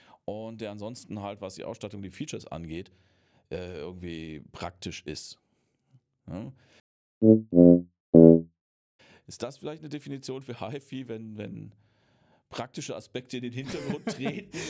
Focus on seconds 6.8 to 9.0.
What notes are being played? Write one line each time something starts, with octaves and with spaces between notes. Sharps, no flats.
A2
F2
E2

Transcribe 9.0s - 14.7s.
Ist das vielleicht eine Definition für HiFi, wenn, wenn praktische Aspekte in den Hintergrund treten?